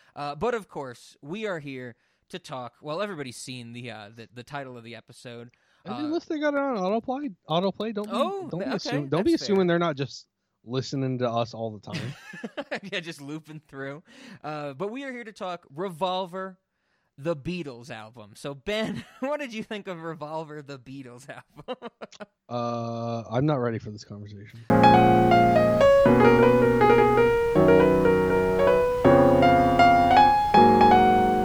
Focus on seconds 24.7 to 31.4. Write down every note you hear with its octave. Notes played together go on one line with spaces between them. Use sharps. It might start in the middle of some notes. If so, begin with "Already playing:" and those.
Already playing: A#2 F3 G#3 C#4
G#5
F#5
F5
D#5
C#5
B2 A#3 C#4 B4
G#4
A#4
A#4
B4
A#4
G#4
A#4
G#4
A#4
F#2 D#3 F#3 C#5
A#4
B4
A#4
A#4
C#5
B4
F2 C#3 F3 B3 C#5
F5
F5
F#5
G#5
G#2 F#3 A#3 G#5
G#5
F#5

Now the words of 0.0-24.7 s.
Uh, but of course, we are here to talk. Well, everybody's seen the uh, the, the title of the episode. Uh, unless they got it on autoplay, autoplay, don't be, Oh, don't be, okay, assume, don't be assuming fair. they're not just listening to us all the time. yeah, just looping through. Uh, but we are here to talk Revolver, the Beatles album. So Ben, what did you think of Revolver, the Beatles album? uh, I'm not ready for this conversation.